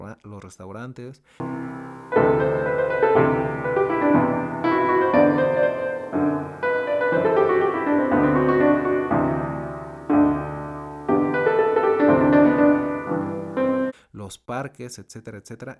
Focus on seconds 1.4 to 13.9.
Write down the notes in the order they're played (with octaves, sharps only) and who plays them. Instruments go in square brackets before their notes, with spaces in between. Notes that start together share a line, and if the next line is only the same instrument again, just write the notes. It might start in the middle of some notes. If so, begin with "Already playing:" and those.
Already playing: [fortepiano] C2 C3 E3
B4
D2 C3 E3 A4
C5
B4
C5
B4
A4
D2 C3 E3 G4
B4
G4
E4
D4
E2 C3 E3
E4
F#4
E4
F#4
C5
E2 D3 D5
C5
D5
C5
F#2 D3
B4
D5
B4
F#2 E3 C5
A4
G4
F#4
G4
E4
D4
C4
D2 D3 B3
C4
F#4
F#4
D4
F#4
D2 C3 E3
D2 D3
E2 D3 G4
B4
A4
A4
A4
G4
D4
D2 C3 E3 C4
D4
D4
B3
D4
G2 E3
C4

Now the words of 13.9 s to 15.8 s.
los parques, etcétera, etcétera.